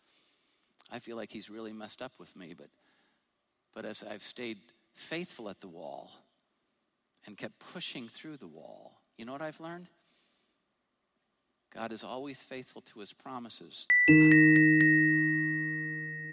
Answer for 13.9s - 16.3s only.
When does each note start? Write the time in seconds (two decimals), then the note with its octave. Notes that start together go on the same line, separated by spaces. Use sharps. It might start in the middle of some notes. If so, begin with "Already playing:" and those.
Already playing: B6
14.08 D#3 E7
14.32 A#6
14.56 A#6
14.81 A#6